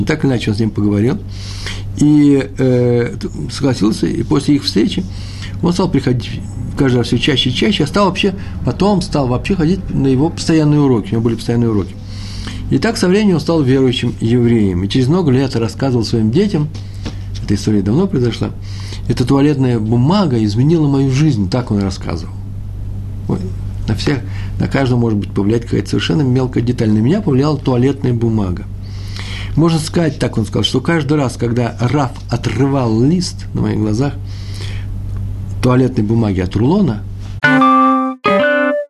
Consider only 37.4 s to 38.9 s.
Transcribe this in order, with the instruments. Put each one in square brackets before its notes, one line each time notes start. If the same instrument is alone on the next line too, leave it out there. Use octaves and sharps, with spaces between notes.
[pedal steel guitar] D3 D4 F#6 [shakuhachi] C4
[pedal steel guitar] D6
[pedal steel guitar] G3 C#4 G#4 [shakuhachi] D5
[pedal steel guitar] C4 D4 F#6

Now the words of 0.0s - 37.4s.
Так или иначе он с ним поговорил. И э, согласился. И после их встречи он стал приходить каждый раз все чаще и чаще, а стал вообще, потом стал вообще ходить на его постоянные уроки, у него были постоянные уроки. И так со временем он стал верующим евреем. И через много лет рассказывал своим детям, эта история давно произошла, эта туалетная бумага изменила мою жизнь, так он рассказывал. Ой, на всех, на каждого может быть повлиять какая-то совершенно мелкая деталь. На меня повлияла туалетная бумага. Можно сказать, так он сказал, что каждый раз, когда Раф отрывал лист на моих глазах– туалетной бумаги от рулона,